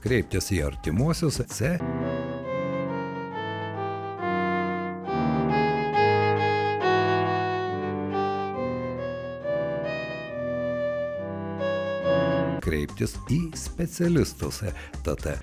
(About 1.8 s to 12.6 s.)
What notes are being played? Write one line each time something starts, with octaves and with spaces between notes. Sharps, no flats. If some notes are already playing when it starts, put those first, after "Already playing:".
Already playing: E2 C3 E3
C#5
F#2 C#3 E3 C5
A#4
G#2 E3 A4
G4
F#2 D#3 F4
D#2 C#3 E3 G4
G#4
G#2 D#3 G#4
G#4
G#2 E3 F#4
F#4
G2 D3
G4
E2 B2 C5
C#5
D2 C3 E3 D5
D#5
E2 B2 D5
G2 E3
C#5
F2 C#3 E3 C#5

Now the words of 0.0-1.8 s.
Kreiptis į artimuosius, C.